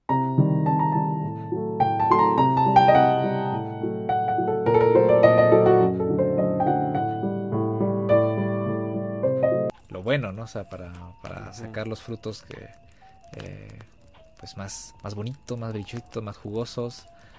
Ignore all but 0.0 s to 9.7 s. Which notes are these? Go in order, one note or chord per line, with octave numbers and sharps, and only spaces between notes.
C3 A#5
D#3 G3
C3 A5
A#5
D#3 G3 A5
A2
F#3 A3
A2 G5
A5
F#3 A3 C6
A#5
C3 A#5
A5
G3
G5
D#5
C3 F#5
G3
A2
F#3 A3
A2 F#5
F#5
F#3 A3
A4
A#2 A#4
A4
A#4
F#3 A3 C5
D5
A#2 D#5
D#5
F#3 A3 A4
F#4
F#2
A4
D3 F#3 A3
C5
F#2 D#5
G5
D3 F#3 A3 F#5
A2 F#5
G3
A2
G3
A2 D5
G3
A2
G3
C3 C5
D#5
F#3 A3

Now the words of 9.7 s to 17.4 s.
lo bueno, ¿no? O sea, para, para sacar los frutos que eh, pues más, más bonitos, más brillitos, más jugosos.